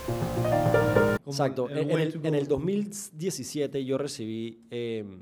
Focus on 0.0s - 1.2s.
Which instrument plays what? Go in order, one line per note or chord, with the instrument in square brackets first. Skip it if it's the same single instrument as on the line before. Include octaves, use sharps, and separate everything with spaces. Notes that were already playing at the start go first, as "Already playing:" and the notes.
Already playing: [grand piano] C5
A#2
A#1
A#2
D#5
D#3 D5 F5
A#1
A#4 D5
G#2
G#3 A#4 D5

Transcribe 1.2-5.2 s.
como exacto. el En, el, en el 2017 yo recibí, eh,